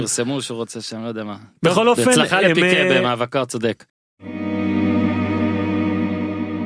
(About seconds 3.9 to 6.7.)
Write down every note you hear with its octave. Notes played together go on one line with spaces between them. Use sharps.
G2 F#3 G3 A#3 B3 D#4